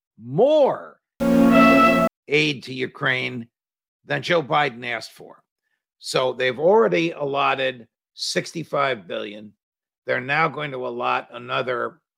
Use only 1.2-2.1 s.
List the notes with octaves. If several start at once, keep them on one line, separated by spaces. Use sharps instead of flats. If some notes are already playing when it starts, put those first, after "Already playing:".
Already playing: F3 A#3 C#4
E5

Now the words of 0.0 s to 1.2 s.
more